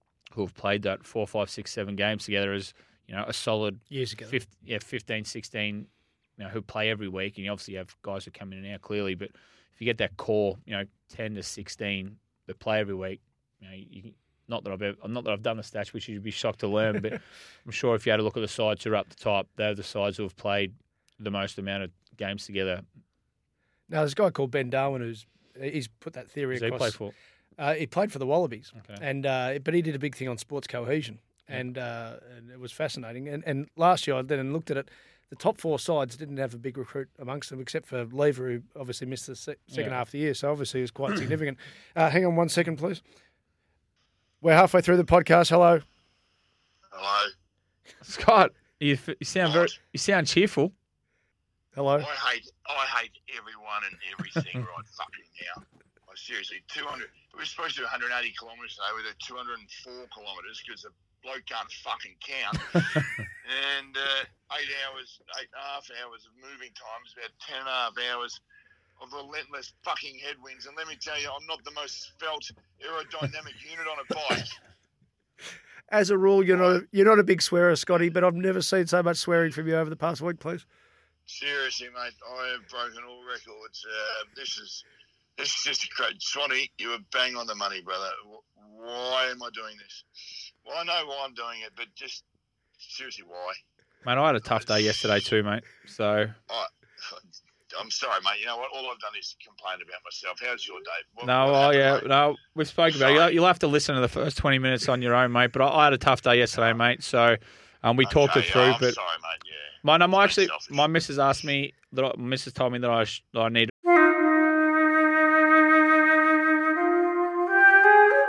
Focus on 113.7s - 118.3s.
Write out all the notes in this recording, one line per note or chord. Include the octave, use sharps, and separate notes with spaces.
F4
D#4
D#4
F4
G4
G#4
C#5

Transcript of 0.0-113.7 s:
who have played that four, five, six, seven games together is you know a solid Years ago. 15, yeah, 15, 16, you know, who play every week, and you obviously have guys who come in and out clearly, but if you get that core, you know, ten to sixteen that play every week, you know, you, not that I've ever, not that I've done the stats, which you'd be shocked to learn, but I'm sure if you had a look at the sides who are up the top, they're the sides who have played the most amount of games together. Now, there's a guy called Ben Darwin who's he's put that theory Who's he play for? Uh, he played for the Wallabies, Okay. and uh, but he did a big thing on sports cohesion, and, uh, and it was fascinating. And, and last year I then looked at it. The top four sides didn't have a big recruit amongst them, except for Lever, who obviously missed the se- second Yeah. half of the year. So obviously it was quite significant. Uh, hang on one second, please. We're halfway through the podcast. Hello. Hello. Scott, you, f- you sound very, you sound cheerful. Hello. I hate I hate everyone and everything right fucking now. Seriously, 200. We are supposed to do 180 kilometres today. We did 204 kilometres because the bloke can't fucking count. and uh, eight hours, eight and a half hours of moving times, about ten and a half hours of relentless fucking headwinds. And let me tell you, I'm not the most felt aerodynamic unit on a bike. As a rule, you're not a, you're not a big swearer, Scotty, but I've never seen so much swearing from you over the past week. Please. Seriously, mate, I have broken all records. Uh, this is this is just a great Swanee. You were bang on the money, brother. Why am I doing this? Well, I know why I'm doing it, but just seriously, why? Mate, I had a tough day yesterday too, mate. So I, I'm sorry, mate. You know what? All I've done is complain about myself. How's your day? What- no, what oh yeah, mate? no, we spoke about it. You'll, have to listen to the first twenty minutes on your own, mate. But I, I had a tough day yesterday, mate. So um, we talked it through. I'm but sorry, mate. Yeah. my, no, my actually, selfish. my missus asked me that I, missus told me that I sh- that I need